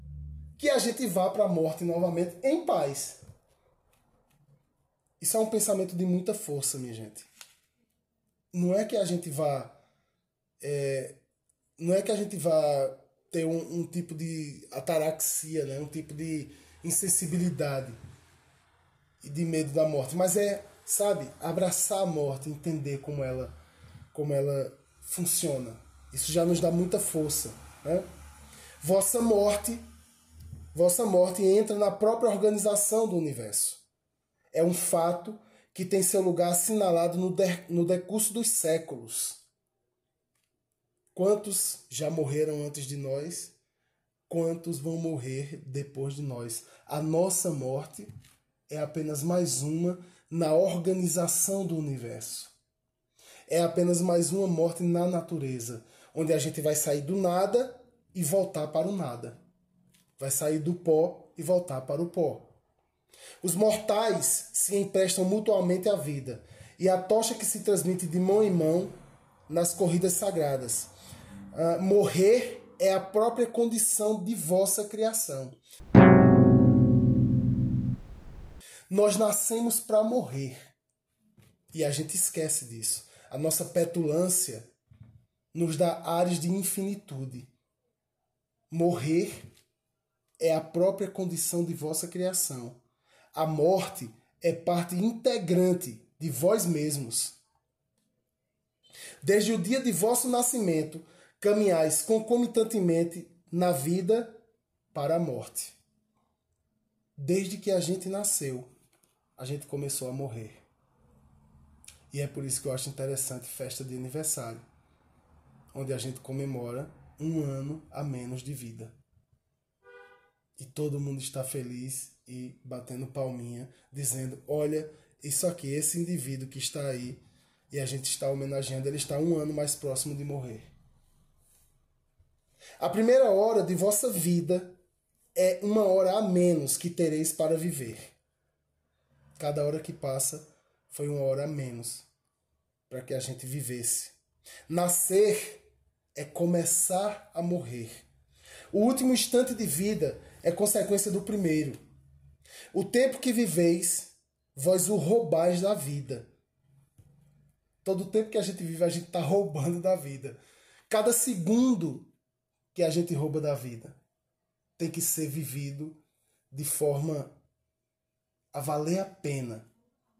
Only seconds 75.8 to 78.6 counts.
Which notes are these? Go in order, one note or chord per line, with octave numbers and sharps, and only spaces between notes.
B1 G#2 C3 F#3